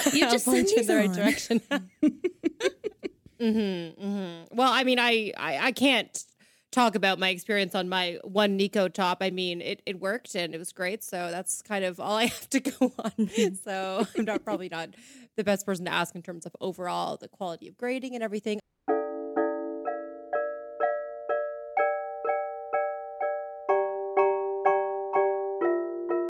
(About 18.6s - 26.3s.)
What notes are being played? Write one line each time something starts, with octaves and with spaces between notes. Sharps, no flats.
C#4 E4 A4 D5 F5
C#4 E4 A4 D5 F5
A#4 D5 F5
A#4 D5 F5
A#4 D5 F5
A#4 D5 F5
A#4 D5 G5
A#4 D5 G5
A#4 D5 G5
A#4 D5 G5
G4 D5 G5 A#5 C#6
G4 D5 G5 A#5 C#6
G4 D5 G5 A#5 C#6
G4 D5 G5 A#5 C#6
F4 A#4 E5
F4 A#4 E5